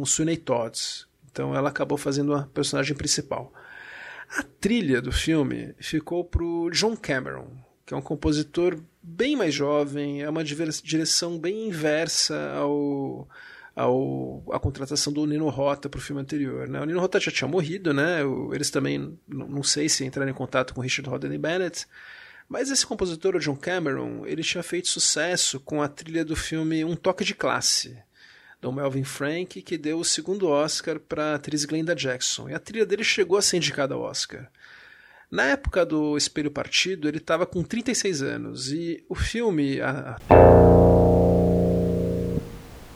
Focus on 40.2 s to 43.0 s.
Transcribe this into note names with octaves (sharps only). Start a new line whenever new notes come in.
A#1 F2 A5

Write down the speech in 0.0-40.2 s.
Sweeney Todd. Então ela acabou fazendo a personagem principal. A trilha do filme ficou para o John Cameron, que é um compositor bem mais jovem, é uma direção bem inversa ao, ao a contratação do Nino Rota para o filme anterior. Né? O Nino Rota já tinha morrido, né? eles também, não sei se entraram em contato com Richard Rodney Bennett, mas esse compositor, o John Cameron, ele tinha feito sucesso com a trilha do filme Um Toque de Classe, do Melvin Frank, que deu o segundo Oscar para a atriz Glenda Jackson. E a trilha dele chegou a ser indicada ao Oscar. Na época do Espelho Partido, ele estava com 36 anos e o filme, a, a,